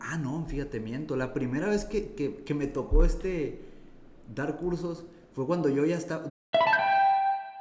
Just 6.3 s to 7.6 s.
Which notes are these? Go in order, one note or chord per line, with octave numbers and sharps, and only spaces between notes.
E5
B5
A5
G6
G5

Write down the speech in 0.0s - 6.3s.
Ah, no, fíjate, miento. La primera vez que, que, que me tocó este. Dar cursos fue cuando yo ya estaba.